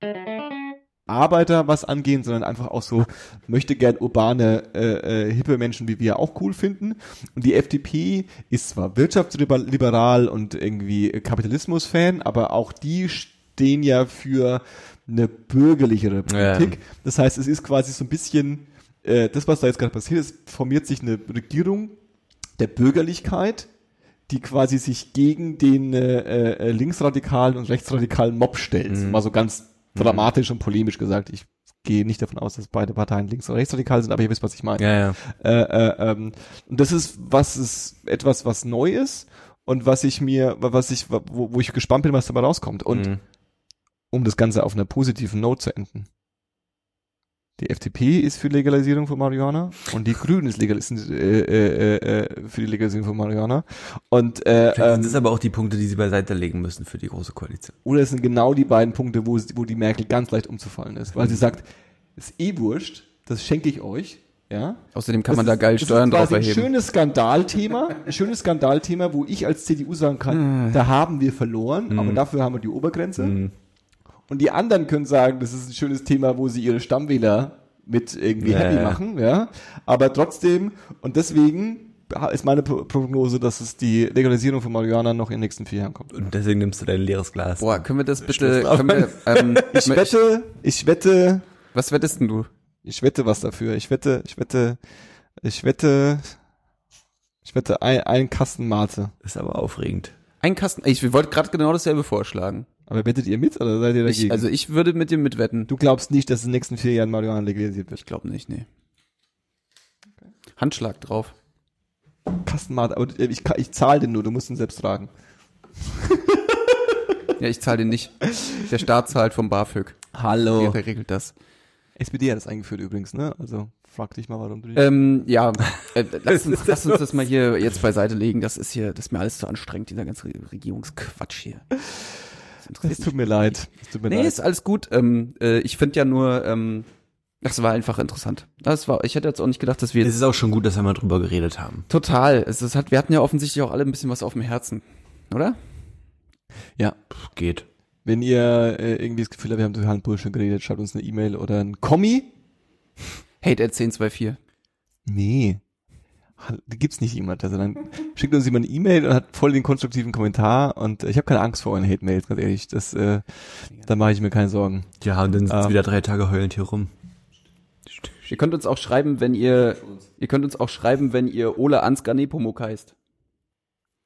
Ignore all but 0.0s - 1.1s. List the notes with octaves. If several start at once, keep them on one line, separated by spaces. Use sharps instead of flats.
G#3
F#3
A3
D4
C#4